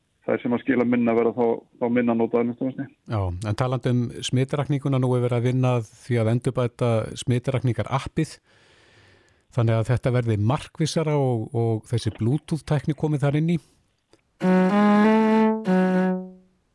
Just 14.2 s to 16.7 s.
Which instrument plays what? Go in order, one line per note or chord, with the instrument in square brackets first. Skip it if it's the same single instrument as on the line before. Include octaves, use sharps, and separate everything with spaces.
[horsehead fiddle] F#3
G#3
A3
F#3